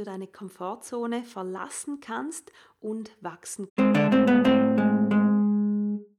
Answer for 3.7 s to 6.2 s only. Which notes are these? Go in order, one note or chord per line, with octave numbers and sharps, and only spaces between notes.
G#3 C4
D3 D4
A2 C4
B3
A2 C4
G#3
G#3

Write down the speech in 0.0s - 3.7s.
deine Komfortzone verlassen kannst und wachsen